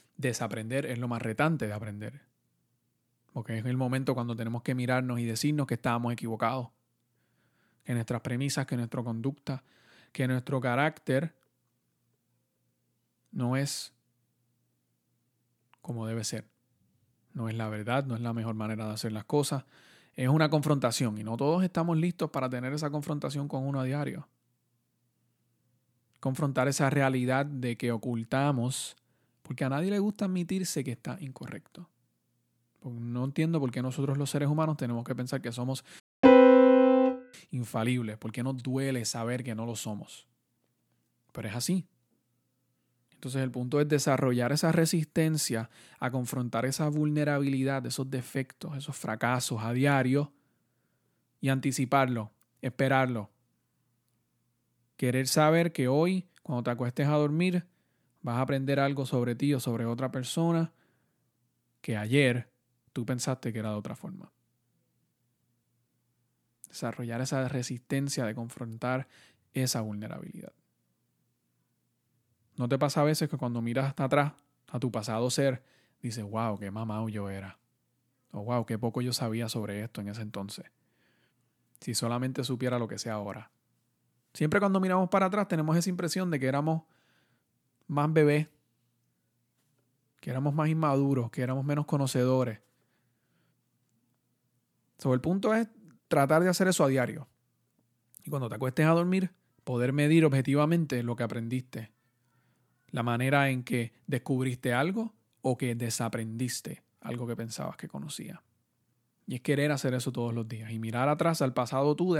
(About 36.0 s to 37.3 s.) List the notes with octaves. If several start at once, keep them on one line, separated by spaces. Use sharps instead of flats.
C4 B4